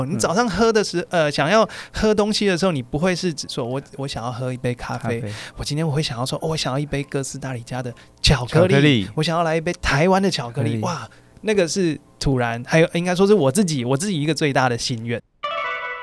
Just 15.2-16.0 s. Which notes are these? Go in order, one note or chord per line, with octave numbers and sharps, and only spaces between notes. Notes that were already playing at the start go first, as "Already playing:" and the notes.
D5
E5
C#5
B4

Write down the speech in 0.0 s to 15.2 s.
你早上喝的时候，呃，想要喝东西的时候，你不会是只说我我想要喝一杯咖啡，咖啡。我今天我会想要说，哦，我想要一杯哥斯达黎加的巧克力，克力。我想要来一杯台湾的巧克力，哇，那个是。突然，还有应该说是我自己，我自己一个最大的心愿。